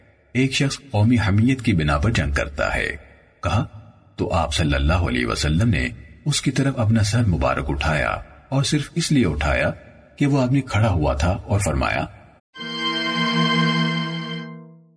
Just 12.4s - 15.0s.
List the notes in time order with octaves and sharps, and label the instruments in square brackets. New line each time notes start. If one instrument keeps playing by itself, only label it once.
[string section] E3 A#3 C6 G6